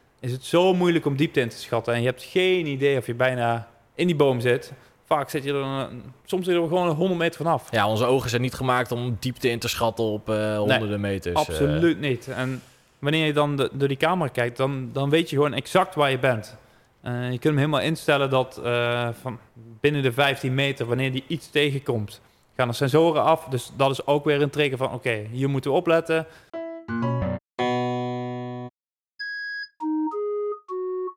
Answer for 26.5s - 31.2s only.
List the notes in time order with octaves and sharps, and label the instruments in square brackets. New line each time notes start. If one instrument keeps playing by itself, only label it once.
[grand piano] E4
[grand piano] A#2 [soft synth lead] F#6
[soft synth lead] B2 [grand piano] C#4 B5
[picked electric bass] F#2 B2 [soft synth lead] D5
[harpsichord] B2
[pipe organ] G#6
D#4
G#4
F#4